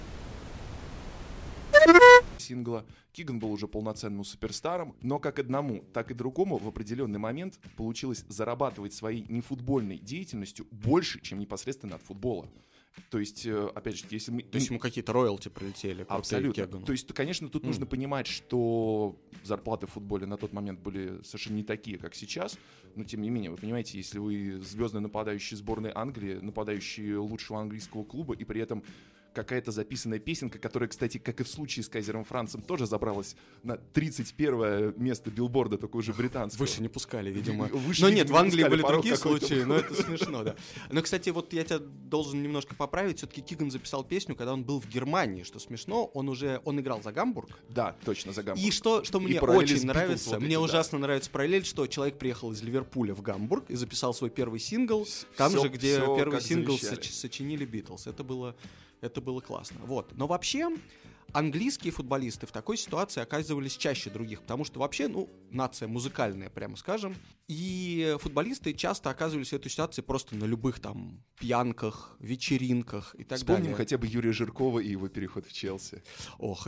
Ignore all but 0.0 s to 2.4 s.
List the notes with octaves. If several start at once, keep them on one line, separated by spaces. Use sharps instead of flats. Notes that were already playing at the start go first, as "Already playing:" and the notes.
D5
D#5
E4
F4
B4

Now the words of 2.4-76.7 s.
сингла. Киган был уже полноценным суперстаром, но как одному, так и другому в определенный момент получилось зарабатывать своей нефутбольной деятельностью больше, чем непосредственно от футбола. То есть, э, опять же, если мы... То есть ему какие-то роялти прилетели? Абсолютно. То есть, конечно, тут mm. нужно понимать, что зарплаты в футболе на тот момент были совершенно не такие, как сейчас, но тем не менее, вы понимаете, если вы звездный нападающий сборной Англии, нападающий лучшего английского клуба, и при этом какая-то записанная песенка, которая, кстати, как и в случае с Кайзером Францем, тоже забралась на 31 место билборда, только уже британского. Выше не пускали, видимо. Выше, но нет, в Англии были другие случаи, но это смешно, да. Но, кстати, вот я тебя должен немножко поправить. Все-таки Киган записал песню, когда он был в Германии, что смешно. Он уже, он играл за Гамбург. Да, точно, за Гамбург. И что, что мне очень нравится, вот мне ужасно нравится параллель, что человек приехал из Ливерпуля в Гамбург и записал свой первый сингл, там же, где первый сингл соч, сочинили Битлз. Это было это было классно. Вот. Но вообще, английские футболисты в такой ситуации оказывались чаще других, потому что вообще, ну, нация музыкальная, прямо скажем. И футболисты часто оказывались в этой ситуации просто на любых там пьянках, вечеринках и так Вспомним далее. хотя бы Юрия Жиркова и его переход в Челси. Ох,